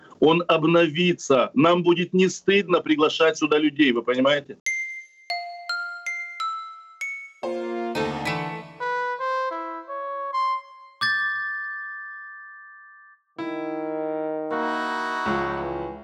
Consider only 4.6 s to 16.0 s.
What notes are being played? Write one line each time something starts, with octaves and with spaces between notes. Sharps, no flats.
C7
F5
F6
C7
E6
C#7
A#3 F4 C5
D#2 D3 A3 C4 D#4 A4
E3 A3 B6 C#7 E7
B4
C5
E4
C#5
C6
D6 G6 A6
D#3 E4
A#3 D#4 E4 F#4
C#2 F3
E3